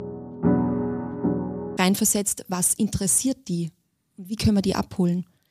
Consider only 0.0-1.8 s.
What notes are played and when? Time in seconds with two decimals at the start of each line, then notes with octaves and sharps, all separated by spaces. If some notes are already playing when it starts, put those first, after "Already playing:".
Already playing: E2 B2 F#3 B3
0.43 E2 B2 F#3 B3 D4
1.23 E2 B2 F#3 B3 D4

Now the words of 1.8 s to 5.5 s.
reinversetzt, was interessiert die und wie können wir die abholen.